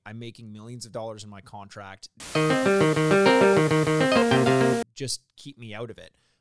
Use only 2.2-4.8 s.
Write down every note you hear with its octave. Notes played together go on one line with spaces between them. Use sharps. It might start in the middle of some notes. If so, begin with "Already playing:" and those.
D#3 D#5
C4
G3
D#3
D#3
G3
C4 A#4
G3
D#3
D#3
D#3
C4
D#5
A#3 C5
C3 G5
C3 F5
A#3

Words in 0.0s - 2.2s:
I'm making millions of dollars in my contract.